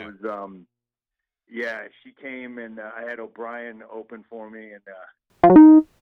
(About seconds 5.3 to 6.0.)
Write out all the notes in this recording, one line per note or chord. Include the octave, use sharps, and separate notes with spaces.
F3
F#3
D#4